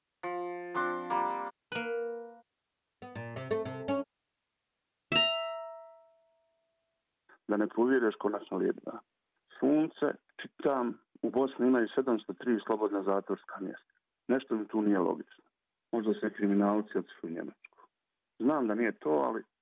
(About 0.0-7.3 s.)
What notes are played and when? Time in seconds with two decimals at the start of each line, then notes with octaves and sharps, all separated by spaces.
0.23 F3
0.74 F3 C4 D4 C6
1.10 G3 A#3
1.72 A#3 B4
3.02 B3
3.15 A#2
3.36 C3
3.51 A3
3.65 C3
3.88 C#4
5.12 E5 A#5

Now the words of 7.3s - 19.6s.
da ne povjereš konačno lijepna. Sunce, čitam, u Bosni imaju 703 slobodna zatvorska mjesta. Nešto mi tu nije logično. Možda se kriminalci odsvu Njemačku. Znam da nije to, ali